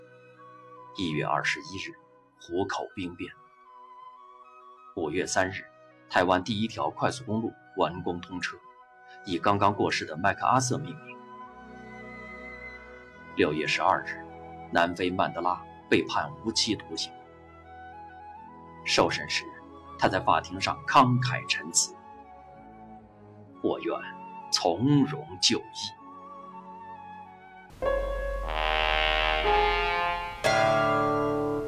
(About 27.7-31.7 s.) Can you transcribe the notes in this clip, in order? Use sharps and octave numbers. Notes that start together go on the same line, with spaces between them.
F#1 C5 C#5
D#2
F3 G#4 G#5
A2 D3 E5 F5